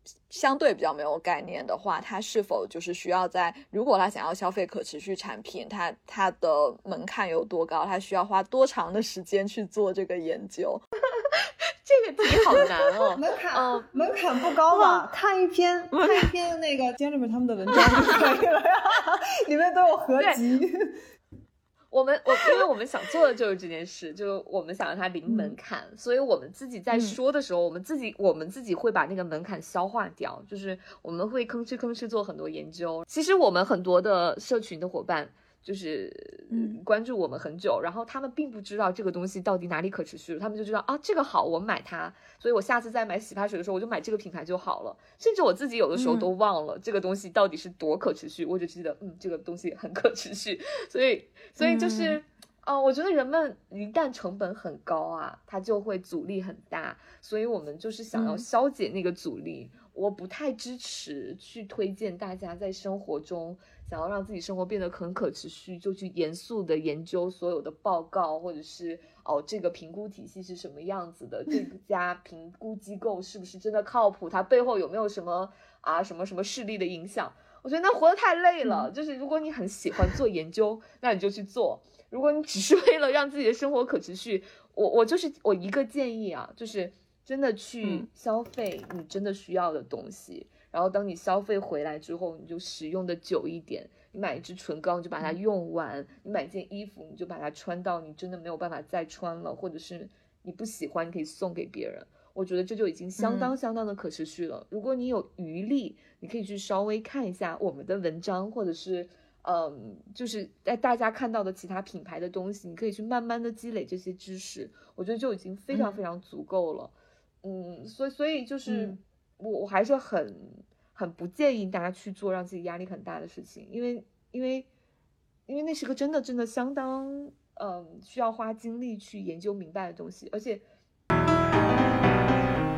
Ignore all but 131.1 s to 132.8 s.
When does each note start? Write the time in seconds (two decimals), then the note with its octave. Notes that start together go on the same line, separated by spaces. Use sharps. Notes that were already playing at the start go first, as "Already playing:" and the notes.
Already playing: E2 B2 F#3 E4
131.28 E4
131.52 A1 A2 G3 D#4
131.69 B3
131.78 C4
132.03 B1 B2 G3 B3
132.28 C4
132.56 D#3